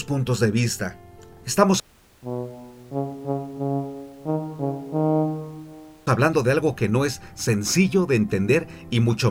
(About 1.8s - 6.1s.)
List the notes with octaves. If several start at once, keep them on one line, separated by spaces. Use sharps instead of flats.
B2
C#3
C#3
C#3
D#3
C#3
D#3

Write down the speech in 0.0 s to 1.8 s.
puntos de vista. Estamos